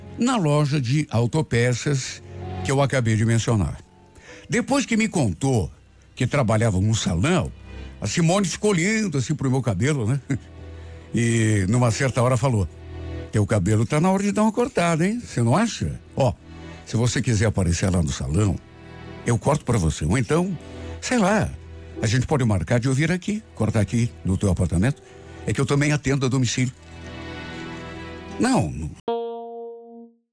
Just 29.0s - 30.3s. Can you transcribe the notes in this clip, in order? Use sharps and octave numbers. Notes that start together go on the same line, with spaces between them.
A#3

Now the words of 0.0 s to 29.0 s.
na loja de autopeças que eu acabei de mencionar. Depois que me contou que trabalhava num salão, a Simone ficou olhando assim pro meu cabelo, né? E numa certa hora falou: Teu cabelo tá na hora de dar uma cortada, hein? Você não acha? Ó, se você quiser aparecer lá no salão, eu corto para você. Ou então, sei lá, a gente pode marcar de eu vir aqui, cortar aqui no teu apartamento. É que eu também atendo a domicílio. Não,